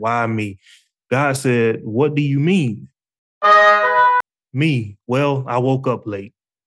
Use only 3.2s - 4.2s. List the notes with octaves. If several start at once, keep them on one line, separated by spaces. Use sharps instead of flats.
G#3 D#5
B4